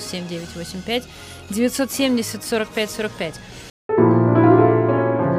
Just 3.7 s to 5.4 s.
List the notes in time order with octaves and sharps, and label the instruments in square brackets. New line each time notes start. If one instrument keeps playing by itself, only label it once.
[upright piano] A4
A#2 F3 E4 G4
D4
E4
F4
G4
F4 A4
C#4
C#3 F3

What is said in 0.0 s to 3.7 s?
7985 970 45 45.